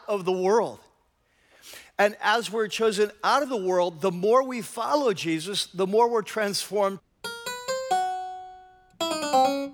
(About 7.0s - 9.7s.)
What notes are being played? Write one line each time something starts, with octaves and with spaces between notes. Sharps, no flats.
A#4
B4
C5
F#4
E4
D#4
D4
C4
C#4